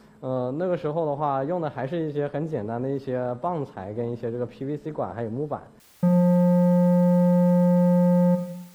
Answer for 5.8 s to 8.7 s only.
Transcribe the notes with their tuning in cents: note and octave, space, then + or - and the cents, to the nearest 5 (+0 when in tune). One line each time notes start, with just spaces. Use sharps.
F3 +25